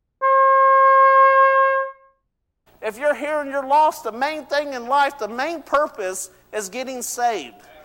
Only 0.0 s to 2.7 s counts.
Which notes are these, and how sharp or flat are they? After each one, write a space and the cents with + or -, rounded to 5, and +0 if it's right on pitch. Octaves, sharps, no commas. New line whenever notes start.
C5 +45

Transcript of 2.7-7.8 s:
If you're here and you're lost, the main thing in life, the main purpose is getting saved.